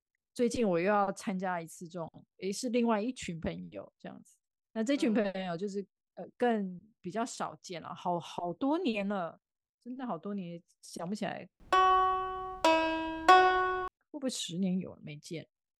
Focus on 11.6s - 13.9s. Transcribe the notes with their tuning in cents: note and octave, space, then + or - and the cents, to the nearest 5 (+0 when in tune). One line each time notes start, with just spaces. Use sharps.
F#4 +20
E4 -40
F#4 +0